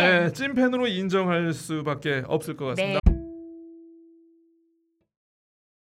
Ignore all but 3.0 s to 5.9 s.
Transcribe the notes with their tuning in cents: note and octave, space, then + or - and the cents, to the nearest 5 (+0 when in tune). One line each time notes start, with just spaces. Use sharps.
E4 +10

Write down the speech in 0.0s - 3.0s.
네, 찐팬으로 인정할 수밖에 없을 것 같습니다.